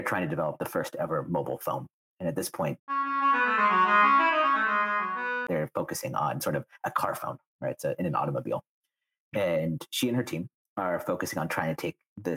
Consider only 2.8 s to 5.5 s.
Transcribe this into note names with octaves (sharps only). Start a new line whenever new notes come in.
C#4
C#4
C#4
B3
A3
G#3
F#3
G#3
C#4
E4
D#4
C#4
A3
G#3
G#3
F#3
B3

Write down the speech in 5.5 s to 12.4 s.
they're focusing on sort of a car phone, right? So in an automobile. And she and her team are focusing on trying to take the